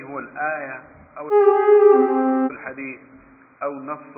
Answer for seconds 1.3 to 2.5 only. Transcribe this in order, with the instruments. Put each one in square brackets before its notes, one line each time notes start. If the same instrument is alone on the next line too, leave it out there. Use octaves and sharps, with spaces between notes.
[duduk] G#4
G4
G#4
G4
C4